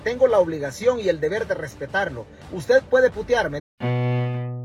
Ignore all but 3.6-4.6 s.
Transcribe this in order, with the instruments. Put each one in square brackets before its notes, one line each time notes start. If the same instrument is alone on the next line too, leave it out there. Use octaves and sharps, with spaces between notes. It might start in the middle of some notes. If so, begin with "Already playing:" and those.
[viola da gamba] B2